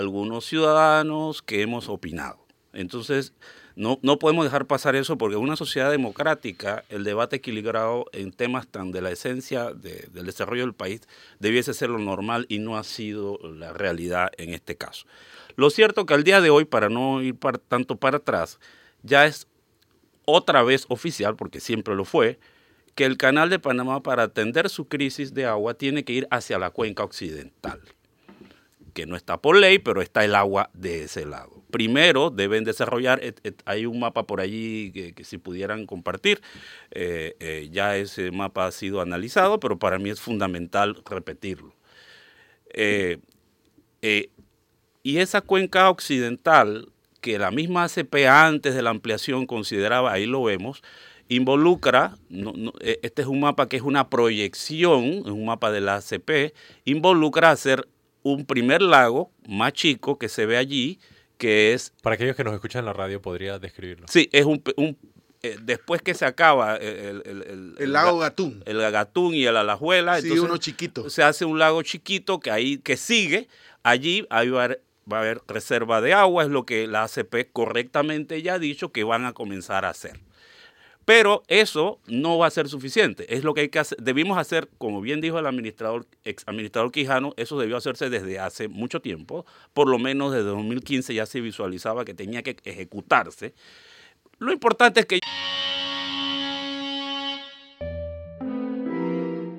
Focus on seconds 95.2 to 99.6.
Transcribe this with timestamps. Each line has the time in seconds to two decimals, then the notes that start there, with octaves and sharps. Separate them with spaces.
95.23 C#4 A#5
97.81 E2 D5
98.41 A3 B3 C4
98.86 F3 A#3 E4 G4 A#4 B4